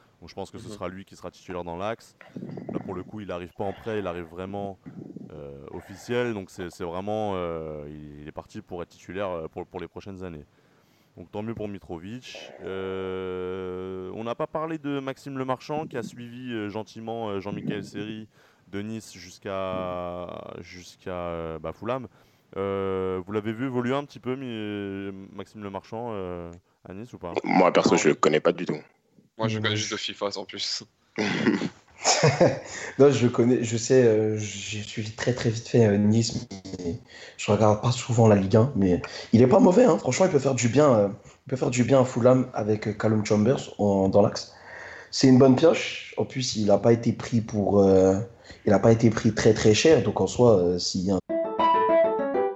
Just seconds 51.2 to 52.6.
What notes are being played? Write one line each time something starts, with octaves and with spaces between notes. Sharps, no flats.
E4
A4
E4 B5
A4
E4
A4
C#4
G4 B4